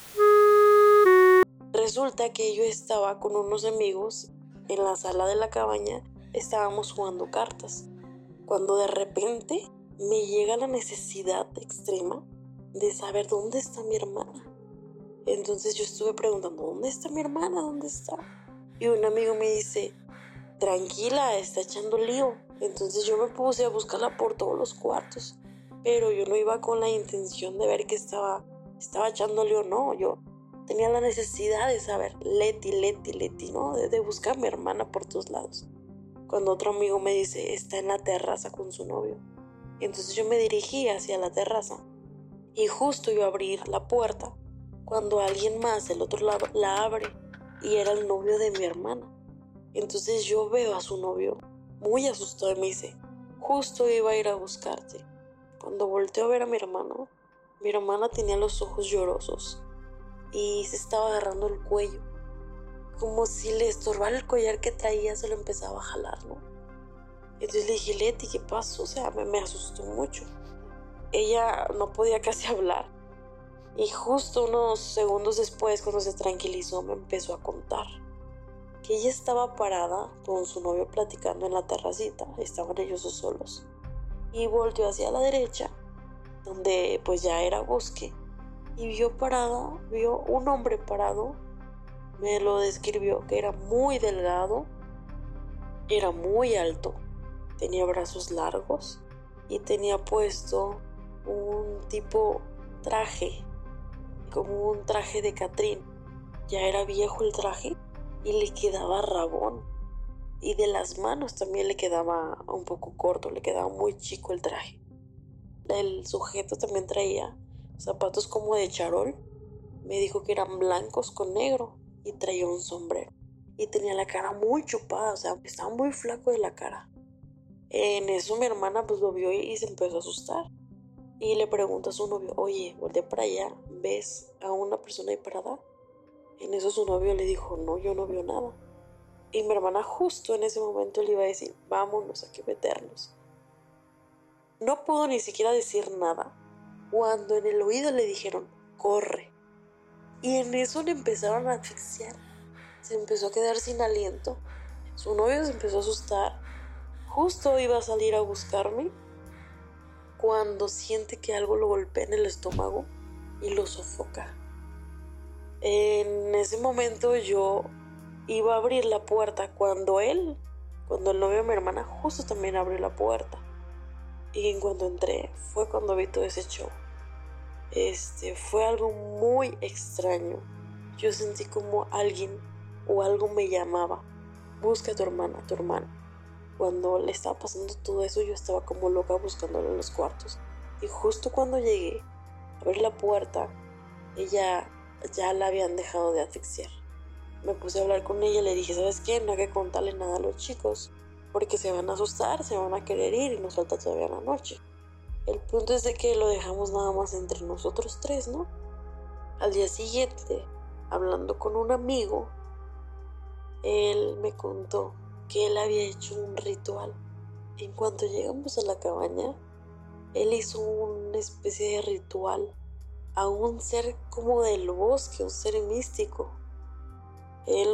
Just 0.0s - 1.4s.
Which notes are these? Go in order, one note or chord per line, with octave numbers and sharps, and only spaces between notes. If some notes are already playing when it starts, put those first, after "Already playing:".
G#4
F#4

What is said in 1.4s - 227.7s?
Resulta que yo estaba con unos amigos en la sala de la cabaña, estábamos jugando cartas. Cuando de repente me llega la necesidad extrema de saber dónde está mi hermana. Entonces yo estuve preguntando, ¿dónde está mi hermana? ¿Dónde está? Y un amigo me dice, tranquila, está echando lío. Entonces yo me puse a buscarla por todos los cuartos. Pero yo no iba con la intención de ver que estaba, estaba echando lío, no. Yo tenía la necesidad de saber, Leti, Leti, Leti, ¿no? De, de buscar a mi hermana por todos lados. Cuando otro amigo me dice, está en la terraza con su novio. Entonces yo me dirigí hacia la terraza y justo a abrir la puerta cuando alguien más del otro lado la abre y era el novio de mi hermana. Entonces yo veo a su novio muy asustado y me dice, justo iba a ir a buscarte. Cuando volteo a ver a mi hermano, mi hermana tenía los ojos llorosos y se estaba agarrando el cuello. Como si le estorbara el collar que traía, se lo empezaba a jalar, ¿no? Entonces le dije, Leti, ¿qué pasó? O sea, me, asustó mucho. Ella no podía casi hablar. Y justo unos segundos después, cuando se tranquilizó, me empezó a contar que ella estaba parada con su novio platicando en la terracita, estaban ellos dos solos, y volteó hacia la derecha, donde pues ya era bosque, y vio parada, vio un hombre parado, me lo describió que era muy delgado, era muy alto, tenía brazos largos y tenía puesto un tipo traje, como un traje de Catrín. Ya era viejo el traje y le quedaba rabón. Y de las manos también le quedaba un poco corto, le quedaba muy chico el traje. El sujeto también traía zapatos como de charol. Me dijo que eran blancos con negro y traía un sombrero. Y tenía la cara muy chupada, o sea, estaba muy flaco de la cara. En eso mi hermana pues lo vio y se empezó a asustar. Y le pregunta a su novio, oye, voltea para allá, ¿ves a una persona ahí parada? En eso su novio le dijo, no, yo no veo nada. Y mi hermana justo en ese momento le iba a decir, vámonos, hay que meternos. No pudo ni siquiera decir nada, cuando en el oído le dijeron, corre. Y en eso le empezaron a asfixiar. Se empezó a quedar sin aliento. Su novio se empezó a asustar. Justo iba a salir a buscarme cuando siente que algo lo golpea en el estómago y lo sofoca. En ese momento yo iba a abrir la puerta cuando él, cuando el novio de mi hermana, justo también abrió la puerta. Y en cuanto entré fue cuando vi todo ese show. Este fue algo muy extraño. Yo sentí como alguien o algo me llamaba. Busca a tu hermana, tu hermana. Cuando le estaba pasando todo eso, yo estaba como loca buscándolo en los cuartos. Y justo cuando llegué a abrir la puerta, ella ya la habían dejado de asfixiar. Me puse a hablar con ella y le dije, ¿sabes qué? No hay que contarle nada a los chicos, porque se van a asustar, se van a querer ir y nos falta todavía la noche. El punto es de que lo dejamos nada más entre nosotros tres, ¿no? Al día siguiente, hablando con un amigo, él me contó que él había hecho un ritual. En cuanto llegamos a la cabaña, él hizo una especie de ritual a un ser como del bosque, un ser místico. Él